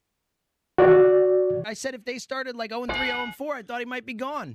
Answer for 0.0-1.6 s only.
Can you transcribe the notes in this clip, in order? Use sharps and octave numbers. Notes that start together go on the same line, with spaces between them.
F#4 D5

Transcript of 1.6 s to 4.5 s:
I said if they started like 0 3, 0 4, I thought he might be gone.